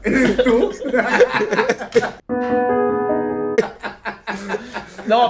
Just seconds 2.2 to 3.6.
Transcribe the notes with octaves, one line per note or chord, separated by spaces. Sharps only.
B3
B3
G#4
B3
D#4
G#4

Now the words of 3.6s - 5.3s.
No,